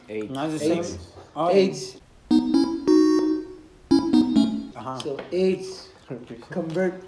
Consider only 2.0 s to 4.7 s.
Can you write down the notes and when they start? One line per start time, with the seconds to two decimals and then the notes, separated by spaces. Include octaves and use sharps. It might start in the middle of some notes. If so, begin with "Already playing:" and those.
2.31 B3 D#4
2.54 C#4 E4
2.88 D#4 F#4
3.91 C#4 E4
4.13 B3 D#4
4.36 A3 C#4